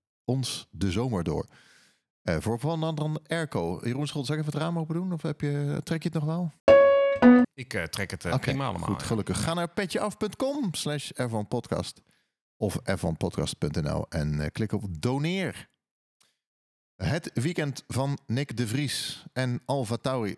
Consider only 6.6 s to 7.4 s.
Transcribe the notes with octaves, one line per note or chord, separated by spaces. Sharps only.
C#5
B3